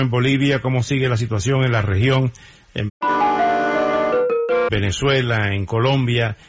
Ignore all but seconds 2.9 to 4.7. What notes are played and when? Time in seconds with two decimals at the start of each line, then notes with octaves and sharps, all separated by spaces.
3.02 D#2 D3 F#3 B3 D4 B5
3.21 G#5
3.39 F5
3.75 D#5
3.94 D#5
4.12 B4
4.30 A#4
4.49 F3 A#3 B4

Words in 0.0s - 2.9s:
en Bolivia? ¿Cómo sigue la situación en la región? En